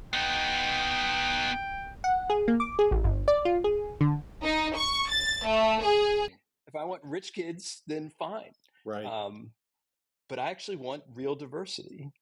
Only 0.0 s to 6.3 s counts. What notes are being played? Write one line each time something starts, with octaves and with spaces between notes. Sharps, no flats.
B3 D#4 G5
F#5
G#4
A#3
D6
G#4
A1
G1
D5
F4
G#4
D3
D#4
C#6
A6
A3
G#4